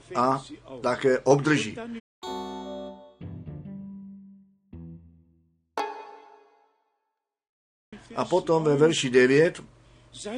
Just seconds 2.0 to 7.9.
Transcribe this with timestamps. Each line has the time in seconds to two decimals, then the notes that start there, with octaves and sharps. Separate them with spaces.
2.23 C2 F#4 A5
2.64 D5
3.21 F1 E2 G2 B2
3.46 F#1 D2 D3 F3
3.65 G3
4.73 E2
5.78 G#4 A4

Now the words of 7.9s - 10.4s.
A potom ve verši 9